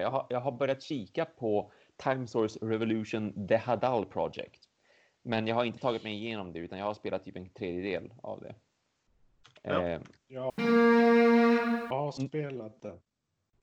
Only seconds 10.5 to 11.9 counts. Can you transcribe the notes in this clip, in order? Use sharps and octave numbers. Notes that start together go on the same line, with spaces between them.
A#3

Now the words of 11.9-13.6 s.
har spelat det.